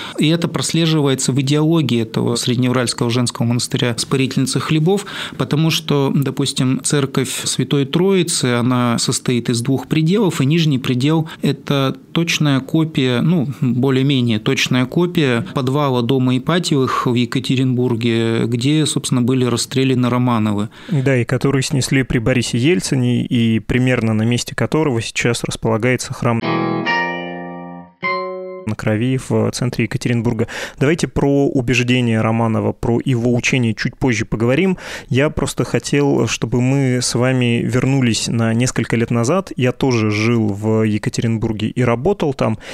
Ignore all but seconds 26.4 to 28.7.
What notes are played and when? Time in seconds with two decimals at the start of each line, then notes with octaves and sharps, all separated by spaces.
26.42 B2 E3 G3 G#3 A#3
26.85 F2 A#4 D5 A#5
28.03 F#3 C6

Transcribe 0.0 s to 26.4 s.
и это прослеживается в идеологии этого Среднеуральского женского монастыря Спарительницы хлебов, потому что, допустим, церковь Святой Троицы, она состоит из двух пределов, и нижний предел– это точная копия, ну, более-менее точная копия подвала дома Ипатьевых в Екатеринбурге, где, собственно, были расстреляны Романовы. Да, и которые снесли при Борисе Ельцине, и примерно на месте которого сейчас располагается храм